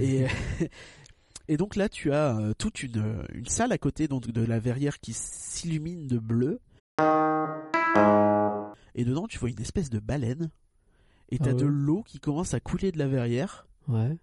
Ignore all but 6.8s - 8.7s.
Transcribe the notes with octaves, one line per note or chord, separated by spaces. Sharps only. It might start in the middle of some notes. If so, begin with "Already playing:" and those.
D#3
E4
G#2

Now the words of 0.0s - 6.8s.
et et donc là, tu as euh, toute une une salle à côté donc de la verrière qui s'illumine de bleu.